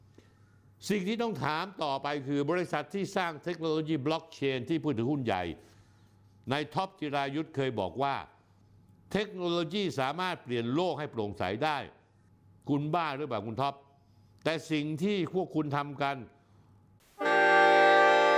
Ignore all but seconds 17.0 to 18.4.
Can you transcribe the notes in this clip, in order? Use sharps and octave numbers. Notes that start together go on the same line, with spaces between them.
F3 A#3 D4 G4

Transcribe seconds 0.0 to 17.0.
สิ่งที่ต้องถามต่อไปคือบริษัทที่สร้างเทคโนโลยีบล็อกเชนที่ผู้ถือหุ้นใหญ่นายท็อปจิรายุทธ์เคยบอกว่าเทคโนโลยีสามารถเปลี่ยนโลกให้โปร่งใสได้คุณบ้าหรือเปล่าคุณท็อปแต่สิ่งที่พวกคุณทำกัน